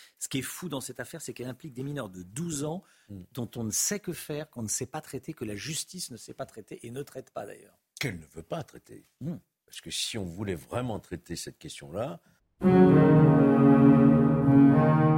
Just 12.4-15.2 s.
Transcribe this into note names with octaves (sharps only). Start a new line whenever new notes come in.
D#2 C#3 F#3
D#3
C#3
C#3
D#3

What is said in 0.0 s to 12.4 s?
Ce qui est fou dans cette affaire, c'est qu'elle implique des mineurs de 12 ans mm. dont on ne sait que faire, qu'on ne sait pas traiter, que la justice ne sait pas traiter et ne traite pas d'ailleurs. Qu'elle ne veut pas traiter. Mm. Parce que si on voulait vraiment traiter cette question-là,